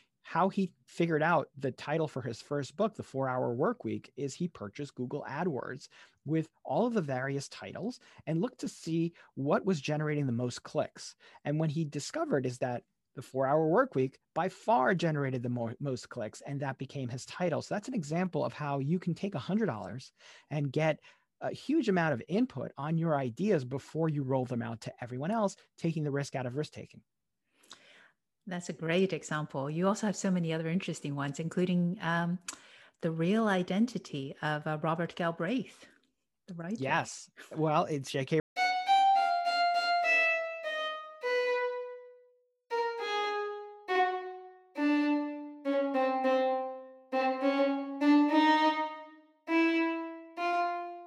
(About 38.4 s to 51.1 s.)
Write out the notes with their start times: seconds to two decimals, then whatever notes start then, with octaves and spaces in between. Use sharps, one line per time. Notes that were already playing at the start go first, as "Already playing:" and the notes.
38.57 F#5
38.87 G5
39.16 F5
39.46 F5
39.75 F5
40.04 E5
40.64 D#5
41.23 B4
42.71 A#4
42.99 G#4
43.88 F#4
44.77 D4
45.65 C#4
45.94 C4
46.24 C4
47.12 C4
47.42 C#4
48.01 D4
48.30 D#4
49.49 E4
50.38 F4